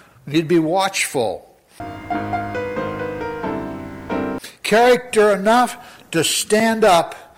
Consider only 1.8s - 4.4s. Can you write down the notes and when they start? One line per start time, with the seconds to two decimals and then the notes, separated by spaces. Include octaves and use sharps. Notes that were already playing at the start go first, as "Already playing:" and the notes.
Already playing: G#1 F#2 D#3 F5
2.10 G#1 G#2 D#3 F5
2.33 F5
2.55 B4
2.76 G#1 G#2 D#3 C5
2.99 B4
3.21 A#4
3.43 F#2 D3 G3 C4 E4 A4
4.09 F#2 D3 G3 C4 E4 A#4